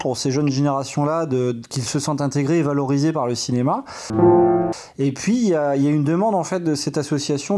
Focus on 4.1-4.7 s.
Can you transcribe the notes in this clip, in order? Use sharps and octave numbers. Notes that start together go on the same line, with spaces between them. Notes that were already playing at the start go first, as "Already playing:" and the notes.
Already playing: A2
F3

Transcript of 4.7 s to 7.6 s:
Et puis il y a, il y a une demande en fait de cette association